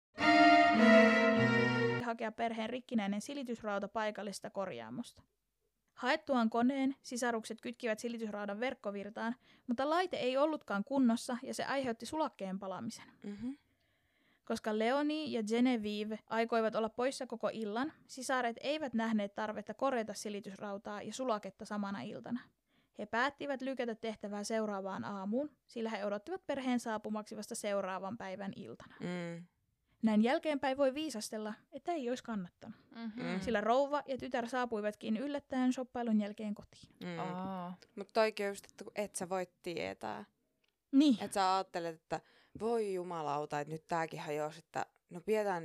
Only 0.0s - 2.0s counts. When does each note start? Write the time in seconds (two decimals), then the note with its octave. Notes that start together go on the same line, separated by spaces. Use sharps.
0.20 D4 D#4 D#5 F5
0.75 A3 B3 C4 A#4 E5
1.34 B2 A#4